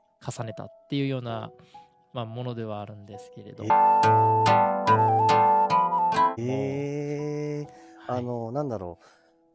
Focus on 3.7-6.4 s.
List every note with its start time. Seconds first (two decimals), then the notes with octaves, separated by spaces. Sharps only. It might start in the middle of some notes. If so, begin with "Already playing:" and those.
Already playing: G3 B3 F4 A4 A5
4.03 A2
4.46 G3 B3 F4 A4
4.87 A2 B5
4.97 A5
5.09 G5
5.19 A5
5.29 G3 B3 F4 A4
5.70 F3 B5
5.91 B5
5.98 A5
6.12 A3 C4 E4 B5